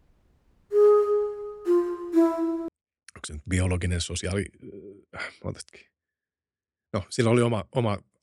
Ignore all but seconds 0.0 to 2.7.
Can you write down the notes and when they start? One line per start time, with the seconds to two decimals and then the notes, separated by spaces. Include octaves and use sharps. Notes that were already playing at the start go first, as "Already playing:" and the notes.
0.72 G#4
1.67 F4
2.14 E4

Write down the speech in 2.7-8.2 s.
onko se nyt biologinen sosiaali, äh, No, sillä oli oma, oma